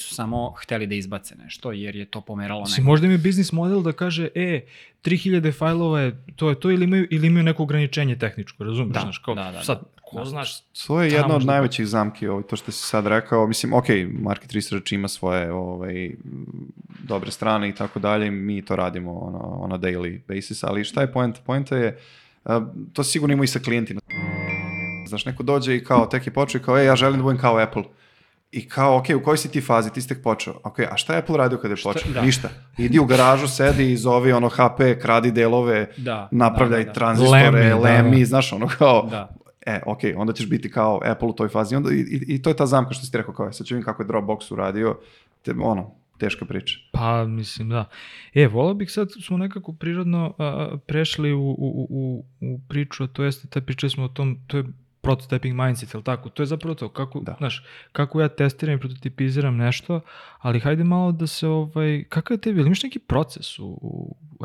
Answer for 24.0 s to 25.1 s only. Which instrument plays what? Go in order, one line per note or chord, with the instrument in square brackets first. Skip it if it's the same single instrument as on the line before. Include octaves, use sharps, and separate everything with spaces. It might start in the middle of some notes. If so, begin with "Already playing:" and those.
[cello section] G2 D#3 F3 [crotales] C7
[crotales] C7 D7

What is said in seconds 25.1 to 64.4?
znaš, neko dođe i kao, tek je počeo i kao, ej, ja želim da budem kao Apple. I kao, ok, u kojoj si ti fazi, ti ste počeo. Ok, a šta je Apple radio kada je počeo? Da. Ništa. Idi u garažu, sedi i zovi ono HP, kradi delove, da, napravljaj da, da, da. tranzistore, lemi, lemi da, znaš, ono kao, da e, ok, onda ćeš biti kao Apple u toj fazi. Onda, i, i, I to je ta zamka što si ti rekao, kao, sad ću vidim kako je Dropbox uradio, te, ono, teška priča. Pa, mislim, da. E, volao bih sad, smo nekako prirodno a, prešli u, u, u, u priču, a to jeste, te pričali smo o tom, to je prototyping mindset, ili tako? To je zapravo to, kako, da. znaš, kako ja testiram i prototipiziram nešto, ali hajde malo da se, ovaj, kakav je tebi, ili imaš neki proces u, u